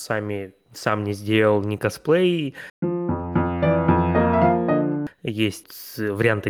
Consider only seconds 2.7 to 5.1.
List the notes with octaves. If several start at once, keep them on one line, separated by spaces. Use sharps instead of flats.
F3
F2
F2
E3 D5
F2
A#3 D#5
E5
F3 F5
D3 D#5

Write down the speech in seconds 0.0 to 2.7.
сами, сам не сделал ни косплей.